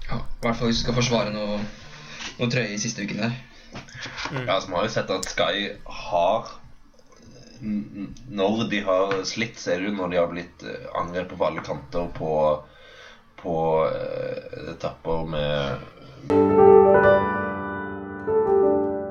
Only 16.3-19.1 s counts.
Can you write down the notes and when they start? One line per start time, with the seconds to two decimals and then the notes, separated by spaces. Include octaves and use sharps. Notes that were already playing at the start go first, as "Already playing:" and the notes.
Already playing: G2 G3 A4
16.49 A4
16.58 G4
16.67 A4
16.85 D5
16.94 B4
17.03 D5
18.27 A4
18.46 G4
18.63 D4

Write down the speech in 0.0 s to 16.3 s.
ja, i hvert fall hvis du skal forsvare noe, noe trøye i siste uken der. Ja, altså, Vi har jo sett at Sky har Når de har slitt, så er det jo når de har blitt eh, angrepet på alle kanter på, på uh, etapper med,